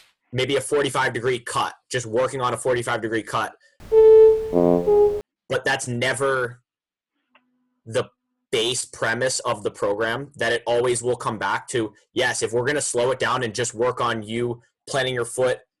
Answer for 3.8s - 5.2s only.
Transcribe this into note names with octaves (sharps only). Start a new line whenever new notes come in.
A4
F2
G#4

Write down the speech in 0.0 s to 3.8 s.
maybe a 45 degree cut, just working on a 45 degree cut.